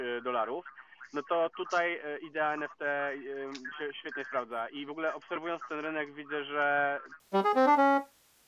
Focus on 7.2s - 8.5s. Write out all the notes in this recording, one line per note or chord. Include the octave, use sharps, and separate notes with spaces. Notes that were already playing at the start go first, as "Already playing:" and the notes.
G3
G#4
C4
D4
C#4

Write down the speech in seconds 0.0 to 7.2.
dolarów, no to tutaj idea NFT się świetnie sprawdza. I w ogóle obserwując ten rynek widzę, że